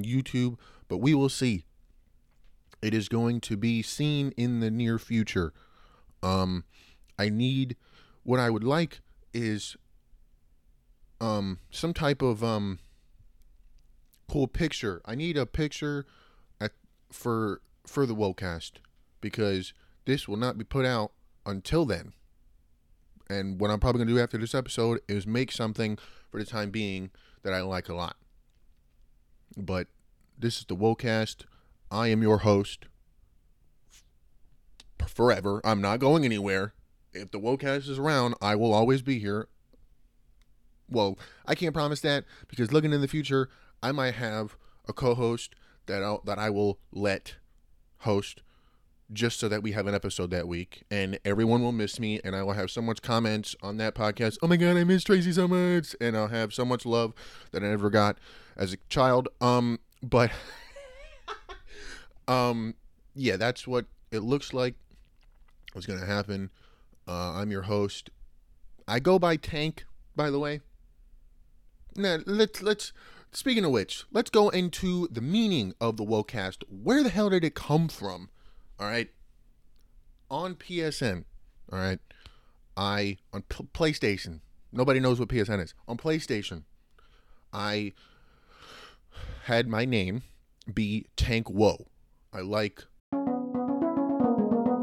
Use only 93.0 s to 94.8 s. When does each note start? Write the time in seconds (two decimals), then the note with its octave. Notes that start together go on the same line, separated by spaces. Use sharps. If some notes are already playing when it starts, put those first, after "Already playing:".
93.13 C#4
93.27 B3
93.55 B3
93.68 C#4
93.82 E4
93.97 C#4
94.09 C#4
94.20 B3
94.24 A#3
94.38 G#3
94.51 A#3
94.66 B3